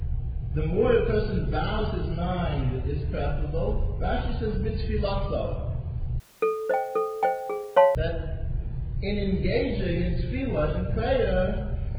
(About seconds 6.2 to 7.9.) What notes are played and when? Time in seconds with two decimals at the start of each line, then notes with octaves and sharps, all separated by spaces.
6.42 A4
6.69 C5 D#5 G5
6.95 A4
7.23 C5 D#5 G5
7.50 G#4
7.76 C#5 F5 A5 C6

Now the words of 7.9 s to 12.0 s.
That in engaging in tefillah, in prayer,